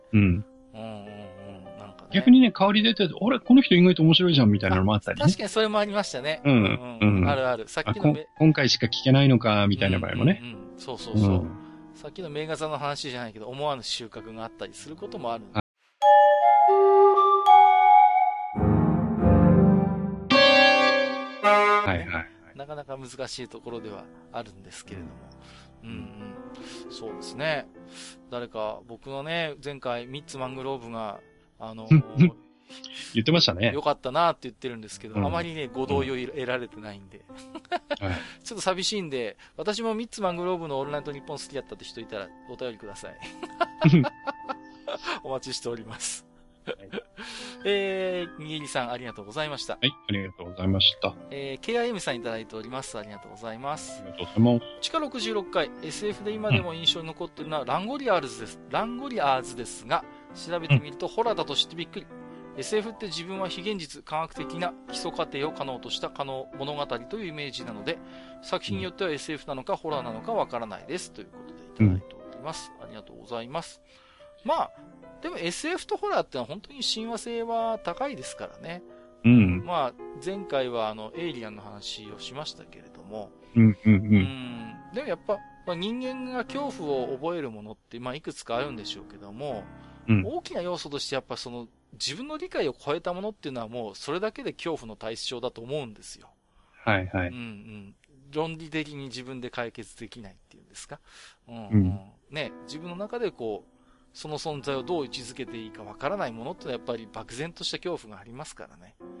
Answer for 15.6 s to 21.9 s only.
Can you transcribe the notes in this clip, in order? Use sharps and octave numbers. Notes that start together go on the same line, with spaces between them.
D5 G#5
F5
G4
D6
F#5 G#5
D#2 G#2 F3 G#3 A3
D2 G2 D3 F3 G#3
G3
C4 D4 G4 C5 C#5
G#3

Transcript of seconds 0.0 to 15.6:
い。うん。うんうん。逆にね、香り出てて、俺、この人意外と面白いじゃんみたいなのもあったりね確。かにそれもありましたね。うんうんうんあるある。さっきのめ、今回しか聞けないのか、みたいな場合もね。うんうんうんそうそうそう。んさっきの名画座の話じゃないけど、思わぬ収穫があったりすることもあるんで、ね。